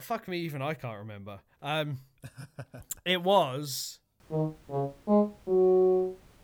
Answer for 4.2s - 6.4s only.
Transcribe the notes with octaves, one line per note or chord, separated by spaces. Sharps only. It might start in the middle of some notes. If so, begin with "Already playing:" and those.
D#3
C#3
G#3
F#3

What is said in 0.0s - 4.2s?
Fuck me, even I can't remember. Um, it was